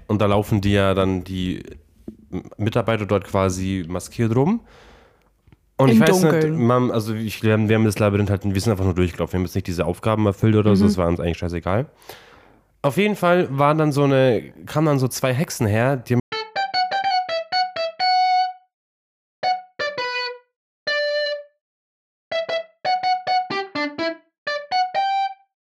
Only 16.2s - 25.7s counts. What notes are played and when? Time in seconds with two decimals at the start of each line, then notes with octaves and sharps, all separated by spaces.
16.33 A4
16.57 G5
16.74 F#5
16.93 G5
17.04 G5
17.11 F#5
17.29 E5
17.53 F#5
17.77 E5
18.00 F#5
19.44 F#5
19.80 D5
19.98 B4
20.87 D5
22.32 E5
22.50 E5
22.86 F#5
23.04 F#5
23.28 F#5
23.51 G4
23.76 D4
23.99 E4
24.47 D5
24.72 F#5
24.96 G5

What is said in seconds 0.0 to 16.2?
und da laufen die ja dann die Mitarbeiter dort quasi maskiert rum. Und Im ich weiß Dunkeln. nicht, man, also ich, wir haben wir haben das Labyrinth halt, wir sind einfach nur durchgelaufen. Wir haben jetzt nicht diese Aufgaben erfüllt oder Mhm. so, das war uns eigentlich scheißegal. Auf jeden Fall waren dann so eine, kamen dann so zwei Hexen her, die haben